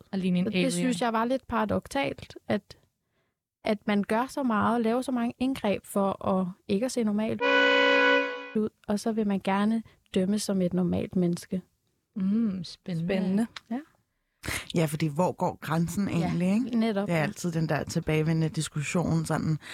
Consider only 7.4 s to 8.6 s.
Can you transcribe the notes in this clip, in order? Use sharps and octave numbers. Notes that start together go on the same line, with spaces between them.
C#4 B4